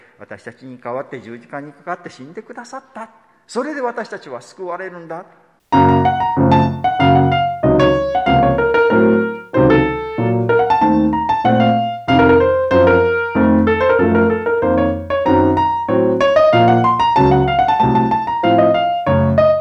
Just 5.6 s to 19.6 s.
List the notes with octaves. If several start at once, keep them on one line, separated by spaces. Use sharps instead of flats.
F#2 C#3 F#3 A#3 A#5
A#5
F#5
A#5
F#2 C#3 F3 A3 C4
A5
F#5
F#2 C#3 F#3 A#3 F5
F#5
F5
C#2 C3 D#3 F#3 D#5
C#5
F#5
C#2 C3 F3 A#3 F5
C#5
A#4
A#4
A2 F#3 A3 C4 A#4
C#2 C3 D#3 F#3 C5
A4
A#2 F#3 A#3
A#4
F#5
A5
D#2 D#3 A3 C4 A5
A#5
A5
A#2 A3 C4 F#5
F5
F2 C3 D#3 F5
A#4
A#4
C5
F#2 F3 C4 C5
A#4
F2 D#3 A3 C4
A4
C5
A#4
F#2 F3 A3 A4
A#4
A4
A#4
F2 D#3 A#3 C5
C#5
C#5
F#2 D#3 F#3 C4 A#5
A#5
A2 F#3 C4 C#5
C#5
D#5
A#2 F3 A#3 F5
F#5
C6
A#5
C#2 C#3 F#3 A5
F#5
F5
F#5
A5
C2 C3 F#3 A3 C4 A5
A5
A5
A#5
A2 F3 C4 F5
D#5
F5
F#2 C#3 A3 C#5
D#5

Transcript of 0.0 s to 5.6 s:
私たちに代わって十字架にかかって死んでくださった。それで私たちは救われるんだ。